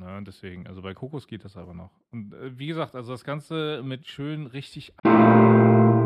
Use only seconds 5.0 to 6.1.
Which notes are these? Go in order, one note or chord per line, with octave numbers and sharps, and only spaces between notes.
A#2 A3 E4 F4 G4 A#4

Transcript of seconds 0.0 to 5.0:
ne? Deswegen, also bei Kokos geht das aber noch. Und äh, wie gesagt, also das Ganze mit schön richtig